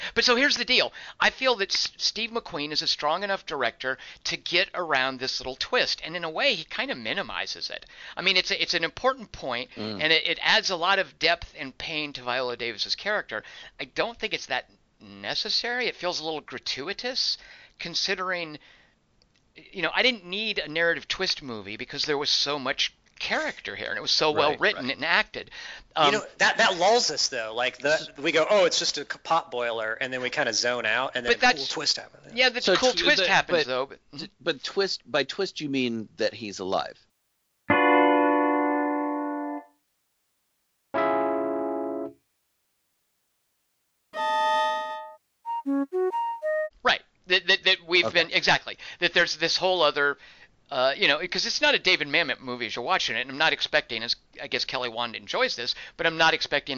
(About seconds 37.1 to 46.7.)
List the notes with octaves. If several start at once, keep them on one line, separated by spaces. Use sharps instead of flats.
D4 F4 F#4 B4
C#4 E4 F4 G#4 E5
D#5 A5
A#5
C#4
F#4
A#5
D#5